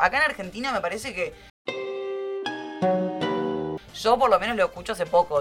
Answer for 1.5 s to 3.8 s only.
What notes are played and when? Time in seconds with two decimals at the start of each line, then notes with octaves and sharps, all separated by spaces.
1.68 G4 C5
2.46 D#4 G#5
2.82 F#3
3.21 D#2 B4